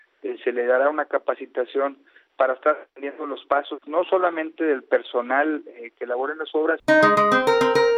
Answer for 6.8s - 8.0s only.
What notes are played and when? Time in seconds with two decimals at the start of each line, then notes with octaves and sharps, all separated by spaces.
6.88 D#4
7.03 G#3
7.17 G#3
7.32 C4
7.47 A#4
7.61 C4
7.75 A#4